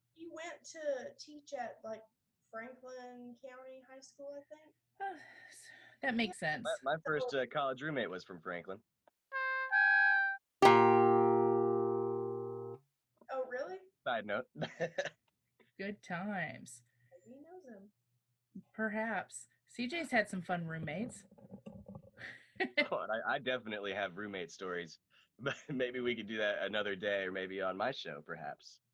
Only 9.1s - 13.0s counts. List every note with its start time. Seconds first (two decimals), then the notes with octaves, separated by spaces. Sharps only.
9.34 C5
9.72 G5 G#5
10.62 A#2 G4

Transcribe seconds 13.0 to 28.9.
Oh, really? Side note. Good times. He knows him. Perhaps. CJ's had some fun roommates. God, I, I definitely have roommate stories. But maybe we could do that another day, or maybe on my show, perhaps.